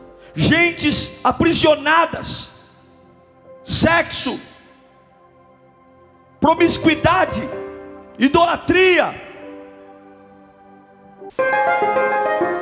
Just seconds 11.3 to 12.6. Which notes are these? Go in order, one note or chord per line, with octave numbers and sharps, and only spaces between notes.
C5
G#5
F5
G#4
C5
G#5
D#5
F4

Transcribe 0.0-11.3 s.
gentes aprisionadas, sexo, promiscuidade, idolatria.